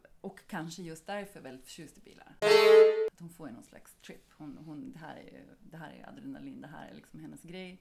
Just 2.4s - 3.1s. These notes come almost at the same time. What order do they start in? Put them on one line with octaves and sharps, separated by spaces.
G#3 A3 A4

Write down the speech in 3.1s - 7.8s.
Att hon får ju någon slags trip. Hon, hon, det, här är, ju- det här är adrenalin, det här är liksom hennes grej.